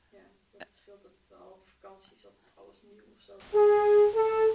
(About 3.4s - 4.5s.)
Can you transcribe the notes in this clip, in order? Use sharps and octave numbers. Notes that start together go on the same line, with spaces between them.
G#4
A4